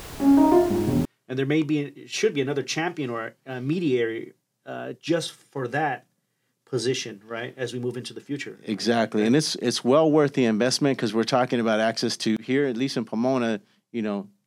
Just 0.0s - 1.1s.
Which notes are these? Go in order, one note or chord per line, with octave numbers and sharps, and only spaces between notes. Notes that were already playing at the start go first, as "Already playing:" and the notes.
C#4
D#4
F4
G#2
E1